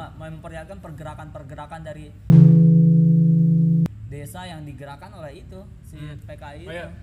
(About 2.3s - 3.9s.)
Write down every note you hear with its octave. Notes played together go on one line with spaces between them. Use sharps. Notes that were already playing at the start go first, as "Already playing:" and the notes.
Already playing: C#3 E3